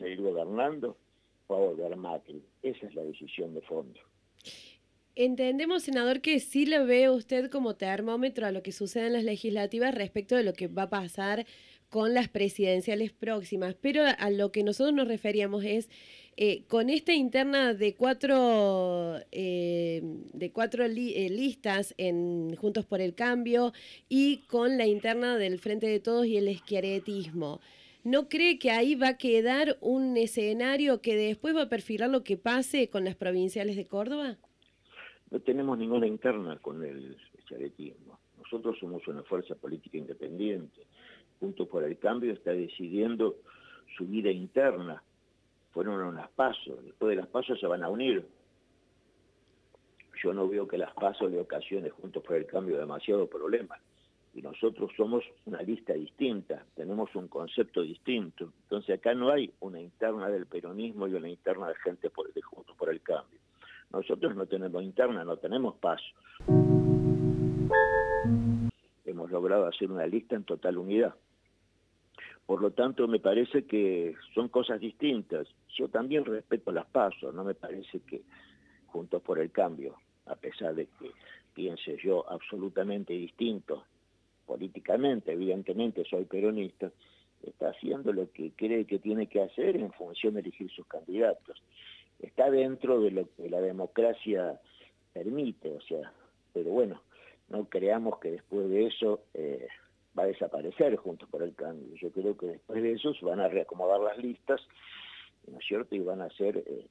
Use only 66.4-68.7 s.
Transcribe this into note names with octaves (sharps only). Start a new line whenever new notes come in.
A#2 C#3 E3 A#3 D#4 F#4
A4 C5 A5 G#6 A6
A2 A#3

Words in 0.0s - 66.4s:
seguir gobernando o a volver Macri? Esa es la decisión de fondo. Entendemos, senador, que sí le ve usted como termómetro a lo que sucede en las legislativas respecto de lo que va a pasar con las presidenciales próximas, pero a lo que nosotros nos referíamos es eh, con esta interna de cuatro eh, de cuatro eh, listas en Juntos por el Cambio y con la interna del Frente de Todos y el esquiaretismo. ¿No cree que ahí va a quedar un escenario que después va a perfilar lo que pase con las provinciales de Córdoba? No tenemos ninguna interna con el charetismo. Nosotros somos una fuerza política independiente. Junto por el Cambio está decidiendo su vida interna. Fueron unas pasos. Después de las pasos se van a unir. Yo no veo que las pasos le ocasionen Juntos por el Cambio demasiado problema. Y nosotros somos una lista distinta, tenemos un concepto distinto. Entonces acá no hay una interna del peronismo y una interna de gente por, de Juntos por el Cambio nosotros no tenemos interna, no tenemos paso.